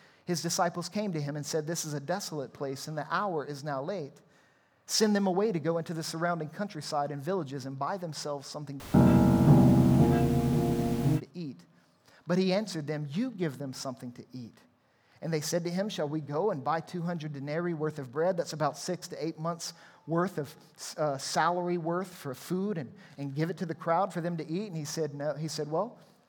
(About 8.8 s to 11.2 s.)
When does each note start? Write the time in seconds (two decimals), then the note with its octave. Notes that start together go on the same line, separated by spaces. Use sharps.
8.94 F#1 E2 C3 E3 G3
9.47 F#1 E2 C3 E3 G3
9.99 E2 C#3 F3 A#3
10.52 E2 C#3 F3 A#3
11.04 C3 D#3